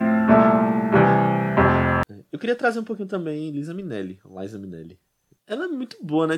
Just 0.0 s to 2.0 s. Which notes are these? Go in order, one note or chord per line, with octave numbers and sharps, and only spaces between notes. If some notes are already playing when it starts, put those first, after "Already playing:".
Already playing: A2 F3 C4 E4
C2 A#2 A3 E4
C2 C3 E3
F1 F2 C3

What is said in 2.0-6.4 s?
É. Eu queria trazer um pouquinho também Lisa Minelli, Liza Minelli. Ela é muito boa, né?